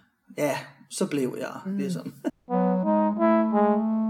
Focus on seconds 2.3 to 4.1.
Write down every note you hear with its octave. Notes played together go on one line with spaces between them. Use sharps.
F#3 B3
G#3 D#4
G#3
A3 E4
G#3